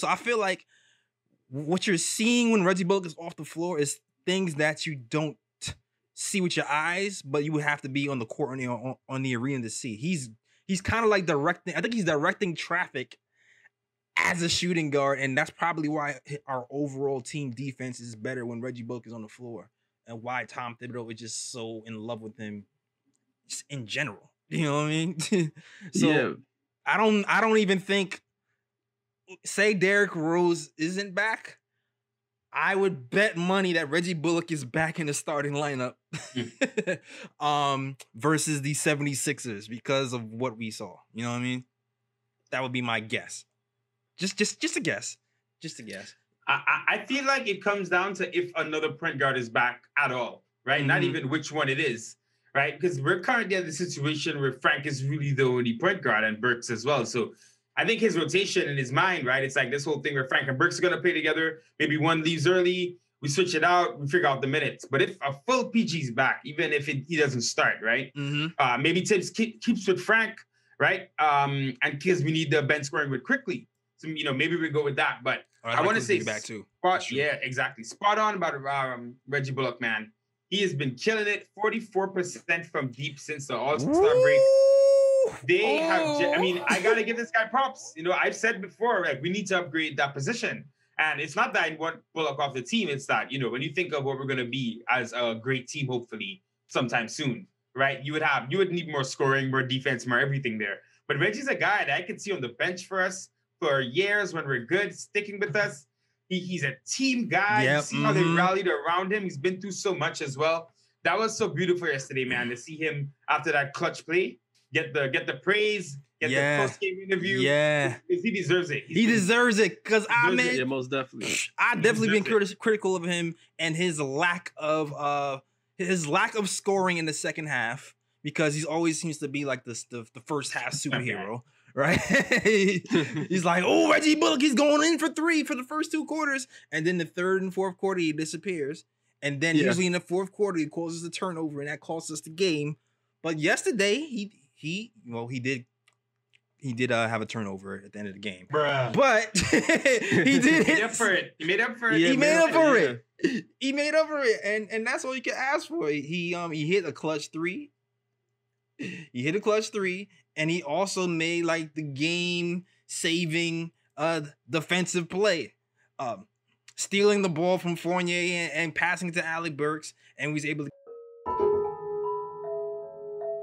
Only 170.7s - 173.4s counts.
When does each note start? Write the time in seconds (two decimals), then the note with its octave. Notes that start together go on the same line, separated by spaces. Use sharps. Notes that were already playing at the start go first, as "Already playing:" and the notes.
Already playing: C#5
170.87 A#4
171.26 A4 B5
171.39 G#4
171.53 A4
171.65 G#5
172.04 B5
172.44 E5
172.82 C#5
173.21 E5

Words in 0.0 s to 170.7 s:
So I feel like what you're seeing when Reggie Bullock is off the floor is things that you don't see with your eyes, but you would have to be on the court on the, on, on the arena to see. He's he's kind of like directing. I think he's directing traffic as a shooting guard, and that's probably why our overall team defense is better when Reggie Bullock is on the floor, and why Tom Thibodeau is just so in love with him, just in general. You know what I mean? so yeah, I don't I don't even think say Derrick Rose isn't back. I would bet money that Reggie Bullock is back in the starting lineup um versus the 76ers because of what we saw. You know what I mean? That would be my guess. Just just just a guess. Just a guess. I, I I feel like it comes down to if another point guard is back at all, right? Not Mhm. even which one it is, right? Because we're currently at the situation where Frank is really the only point guard and Burks as well. So I think his rotation in his mind, right? It's like this whole thing where Frank and Burks are gonna play together. Maybe one leaves early, we switch it out, we figure out the minutes. But if a full PG's back, even if it, he doesn't start, right? Mm-hmm. Uh, maybe Thibs keep, keeps with Frank, right? Um, and because we need the bench scoring with Quickley. So you know, maybe we go with that. But I want to say back too. Spot, yeah, exactly. Spot on about um, Reggie Bullock, man. He has been killing it. Forty-four percent from deep since the All Star break. They have. ge- I mean, I gotta give this guy props. You know, I've said before, like we need to upgrade that position. And it's not that I want Bullock off the team. It's that you know when you think of what we're gonna be as a great team, hopefully sometime soon, right? You would have you would need more scoring, more defense, more everything there. But Reggie's a guy that I could see on the bench for us for years when we're good, sticking with us. He, he's a team guy. You Yep, see how they mhm. rallied around him. He's been through so much as well. That was so beautiful yesterday, man, to see him after that clutch play get the get the praise, get Yeah. the post game interview. Yeah, Because he deserves it. He's he been- deserves it because I Deserves it, mean, Yeah, most definitely. I definitely been deserves criti- critical of him and his lack of uh his lack of scoring in the second half because he's always seems to be like this the, the first half superhero, right? he's like, oh Reggie Bullock, he's going in for three for the first two quarters, and then the third and fourth quarter he disappears, and then Yeah. usually in the fourth quarter he causes a turnover and that costs us the game. But yesterday he he well he did he did uh, have a turnover at the end of the game, Bruh. but he did He made up for it. He made up for it. Yeah, he made up for yeah. it. He made up for it, and and that's all you can ask for. He um he hit a clutch three. He hit a clutch three, and he also made like the game saving uh defensive play, um stealing the ball from Fournier and, and passing to Alec Burks, and was able to